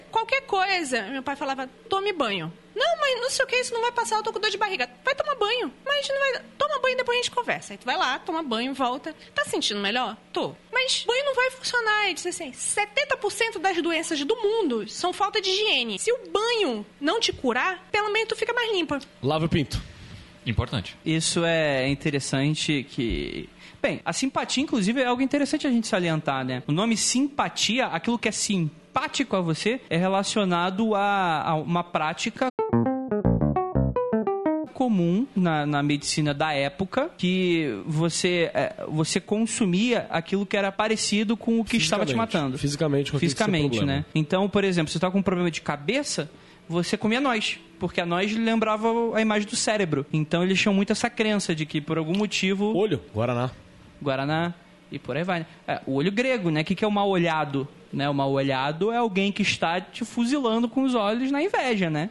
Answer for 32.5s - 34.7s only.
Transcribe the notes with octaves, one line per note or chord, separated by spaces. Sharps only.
A4
A#2
C4
G#3
A#1
D2
F#4
C2
B4
A3
G4
D#4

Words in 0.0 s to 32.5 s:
qualquer coisa. Meu pai falava, tome banho. Não, mas não sei o que, isso não vai passar, eu tô com dor de barriga. Vai tomar banho. Mas não vai. Toma banho depois a gente conversa. Aí tu vai lá, toma banho, volta. Tá se sentindo melhor? Tô. Mas banho não vai funcionar. Ele disse assim: 70% das doenças do mundo são falta de higiene. Se o banho não te curar, pelo menos tu fica mais limpa. Lava o pinto. Importante. Isso é interessante que. Bem, a simpatia, inclusive, é algo interessante a gente salientar, né? O nome simpatia, aquilo que é simpático a você, é relacionado a, a uma prática